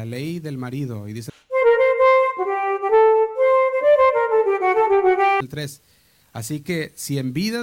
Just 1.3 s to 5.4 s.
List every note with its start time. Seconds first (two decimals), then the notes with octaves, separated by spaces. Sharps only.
1.52 C5
1.64 A#4
1.78 C5
1.98 C5
2.38 F#4
2.44 G4
2.81 G4
2.90 A4
3.37 C5
3.71 C5
3.83 D5
3.98 C5
4.14 A#4
4.29 A4
4.45 G4
4.60 F#4
4.75 A4
4.89 G4
5.02 F#4
5.15 G4